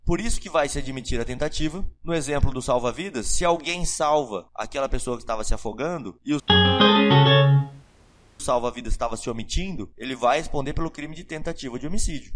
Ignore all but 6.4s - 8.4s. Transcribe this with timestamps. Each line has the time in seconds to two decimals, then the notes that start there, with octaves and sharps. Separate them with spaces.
6.50 F#2 G#4
6.65 C4
6.80 G#3 G#4 C5
6.89 A4
6.95 C#4 G#4
7.10 C#3 F#4 A4
7.26 C#3 A4 C#5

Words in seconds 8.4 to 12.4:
salva-vidas estava se omitindo, ele vai responder pelo crime de tentativa de homicídio.